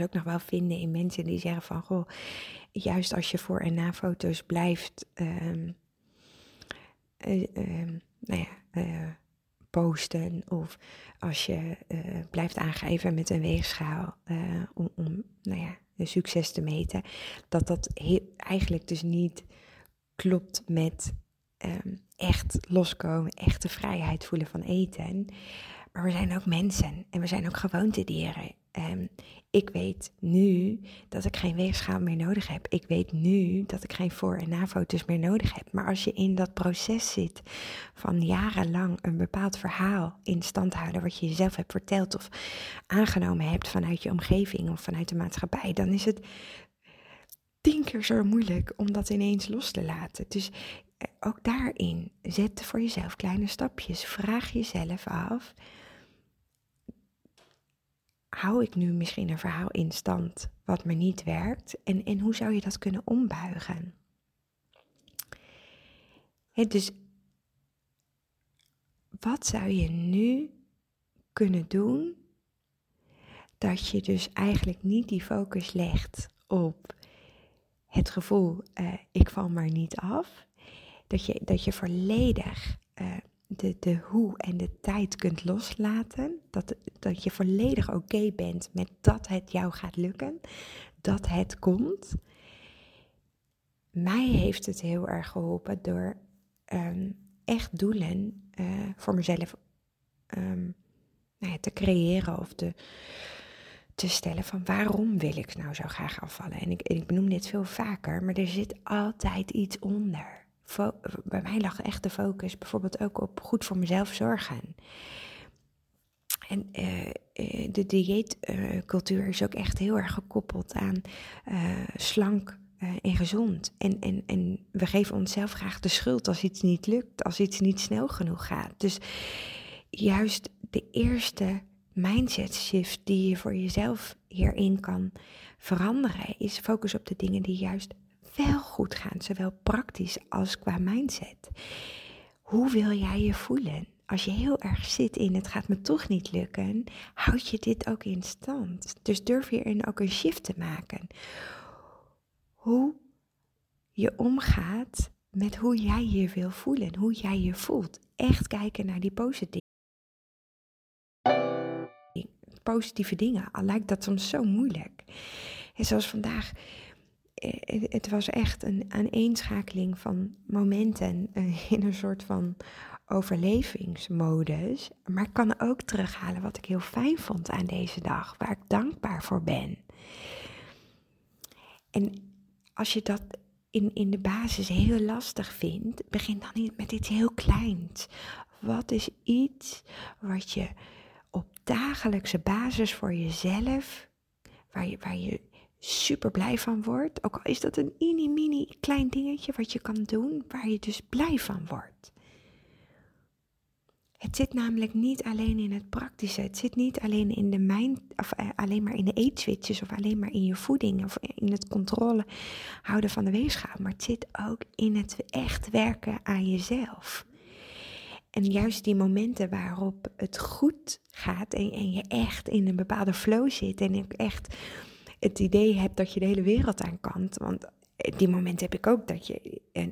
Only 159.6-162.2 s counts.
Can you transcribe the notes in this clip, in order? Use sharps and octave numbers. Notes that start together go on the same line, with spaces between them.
C3 E3 D5 F#5